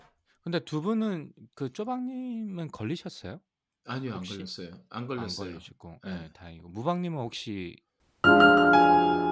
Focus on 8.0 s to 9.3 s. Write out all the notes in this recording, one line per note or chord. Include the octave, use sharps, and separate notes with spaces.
F3 G#3 D4 F4 F6
F6
F6
G#5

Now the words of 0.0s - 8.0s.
근데 두 분은 그 쪼박님은 걸리셨어요? 아니요, 안 혹시? 걸렸어요. 안안 걸렸어요. 걸리시고, 네. 예, 다행이고. 무방님은 혹시